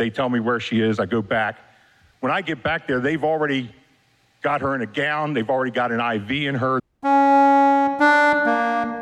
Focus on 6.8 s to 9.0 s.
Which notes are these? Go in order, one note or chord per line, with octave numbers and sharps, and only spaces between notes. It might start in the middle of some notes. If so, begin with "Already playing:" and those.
C#4
D4
A#3